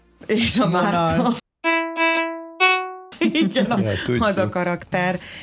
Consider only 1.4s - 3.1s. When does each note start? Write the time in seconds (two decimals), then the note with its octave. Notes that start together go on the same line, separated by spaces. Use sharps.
1.64 E4
1.97 E4
2.60 F#4